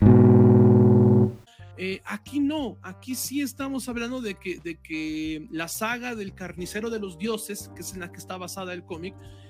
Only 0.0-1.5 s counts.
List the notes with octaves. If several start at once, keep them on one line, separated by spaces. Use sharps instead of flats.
G#2 B2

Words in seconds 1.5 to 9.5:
Eh, aquí no, aquí sí estamos hablando de que, de que la saga del carnicero de los dioses, que es en la que está basada el cómic,